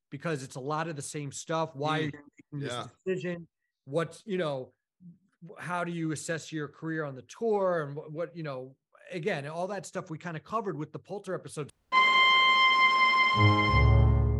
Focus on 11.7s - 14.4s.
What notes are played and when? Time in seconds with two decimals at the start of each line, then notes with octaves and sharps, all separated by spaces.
11.93 C6
13.35 G#2
13.70 C#2 A2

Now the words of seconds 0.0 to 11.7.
Because it's a lot of the same stuff. Why are Mm, you making this decision? What's you know, how do you assess your career on the tour and what, what you know? Again, all that stuff we kind of covered with the Poulter episode.